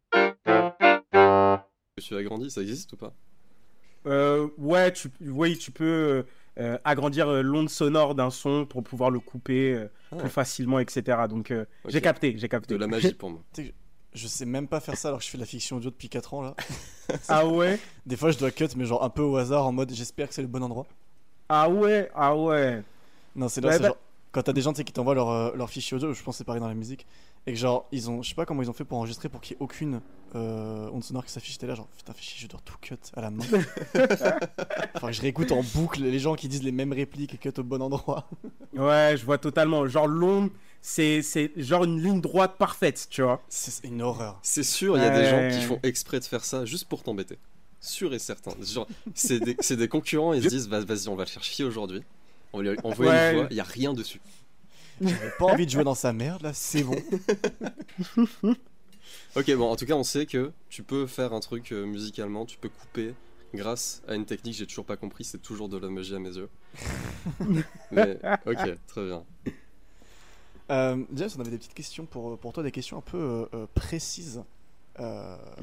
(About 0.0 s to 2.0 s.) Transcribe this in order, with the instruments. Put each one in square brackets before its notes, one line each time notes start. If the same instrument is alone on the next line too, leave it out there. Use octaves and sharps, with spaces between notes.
[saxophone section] G3 D4 F4 A#4
[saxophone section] A2 [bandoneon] F3
[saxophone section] G3 D4 F4 A#4
[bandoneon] G2 [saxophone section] G3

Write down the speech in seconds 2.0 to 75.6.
tu agrandis, ça existe ou pas? Euh, ouais, tu, oui, tu peux euh, agrandir euh, l'onde sonore d'un son pour pouvoir le couper euh, Ah. plus facilement, etc. Donc, euh, j'ai capté, j'ai capté. De la magie pour moi. Je sais même pas faire ça alors que je fais de la fiction audio depuis 4 ans là. ah ouais, Des fois, je dois cut, mais genre un peu au hasard en mode j'espère que c'est le bon endroit. Ah ouais, ah ouais. Non, c'est là, Ouais, c'est bah- genre. Quand t'as des gens qui t'envoient leur, euh, leur fichier audio, je pense que c'est pareil dans la musique, et que genre, ils ont, je sais pas comment ils ont fait pour enregistrer pour qu'il y ait aucune euh, onde sonore qui s'affiche. T'es là, genre, putain, fichier, je dois tout cut à la main. enfin, que je réécoute en boucle les gens qui disent les mêmes répliques et cut au bon endroit. Ouais, je vois totalement. Genre, l'onde, c'est, c'est genre une ligne droite parfaite, tu vois. C'est une horreur. C'est sûr, il y a des gens qui font exprès de faire ça juste pour t'embêter. Sûr et certain. C'est des, c'est des concurrents, ils se disent vas- vas-y, on va le faire chier aujourd'hui. On va lui envoyer Ouais. une fois, il y a rien dessus. J'avais pas envie de jouer dans sa merde là, c'est bon. Ok, bon, en tout cas, on sait que tu peux faire un truc euh, musicalement, tu peux couper grâce à une technique que j'ai toujours pas compris, c'est toujours de la magie à mes yeux. Mais ok, très bien. Euh, James, on avait des petites questions pour, pour toi, des questions un peu euh, euh, précises. Euh,